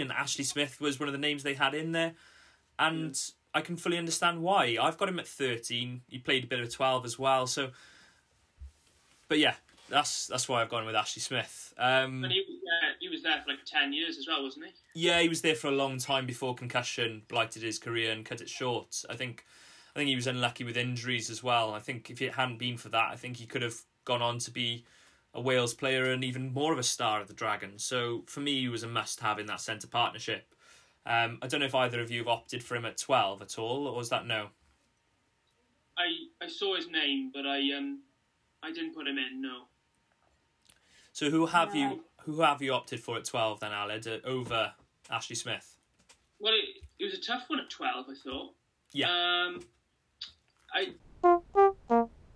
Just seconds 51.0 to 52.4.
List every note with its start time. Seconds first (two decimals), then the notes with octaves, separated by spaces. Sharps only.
51.24 F4
51.56 G4
51.90 A#3